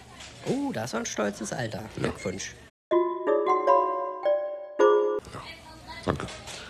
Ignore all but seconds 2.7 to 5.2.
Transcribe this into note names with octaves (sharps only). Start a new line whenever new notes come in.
F4 F#4 D#5
D#4 E4 G#4 C#5 D5 D#6
F#4 F#5 C6
C#5 F5 B5 C6
D5 G5
D#4 F4 G#4 C5 A#5 D6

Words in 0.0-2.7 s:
Oh, das war ein stolzes Alter. Glückwunsch.